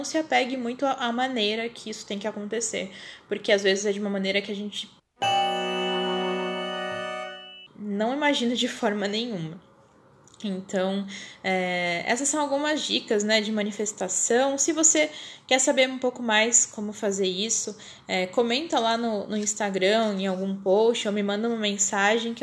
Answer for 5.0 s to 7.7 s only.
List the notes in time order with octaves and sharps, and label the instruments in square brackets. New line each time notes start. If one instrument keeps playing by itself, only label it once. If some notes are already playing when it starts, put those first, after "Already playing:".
[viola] F#3 B3 [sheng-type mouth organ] D5 D#5 F#5 [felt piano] G5 [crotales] E7 F#7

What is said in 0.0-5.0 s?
se apegue muito à maneira que isso tem que acontecer, porque às vezes é de uma maneira que a gente